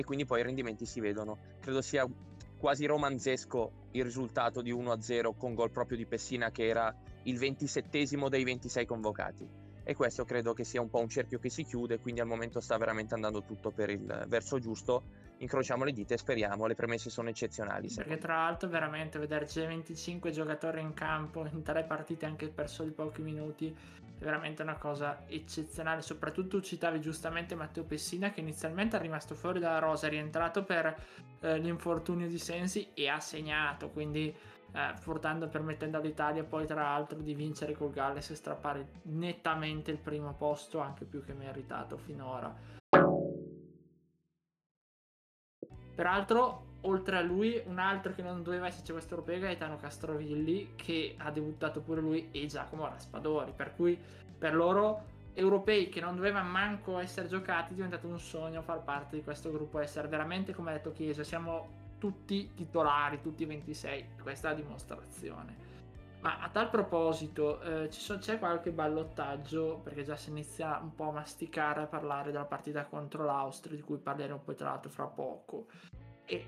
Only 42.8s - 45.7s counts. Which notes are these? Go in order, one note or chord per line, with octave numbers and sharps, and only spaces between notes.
E2 D3 F3 F#3